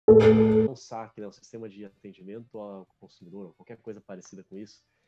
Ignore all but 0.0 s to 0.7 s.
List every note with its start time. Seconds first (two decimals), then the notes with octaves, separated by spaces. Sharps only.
0.08 A2 A4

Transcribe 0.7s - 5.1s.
um SAC, né, um sistema de atendimento ao consumidor, ou qualquer coisa parecida com isso,